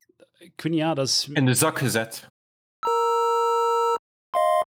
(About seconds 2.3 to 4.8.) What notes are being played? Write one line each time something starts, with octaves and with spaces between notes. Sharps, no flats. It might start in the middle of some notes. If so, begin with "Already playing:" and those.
A#4 A#5 E6
D#5 F5 C6